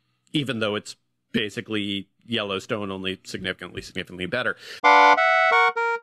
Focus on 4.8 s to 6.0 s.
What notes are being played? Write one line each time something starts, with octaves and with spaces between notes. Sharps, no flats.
D4 B4 F5 F#5 C6 D6
E5 F#5
A#4 F#5 C#6
A#4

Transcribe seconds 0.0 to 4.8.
even though it's basically Yellowstone, only significantly significantly better.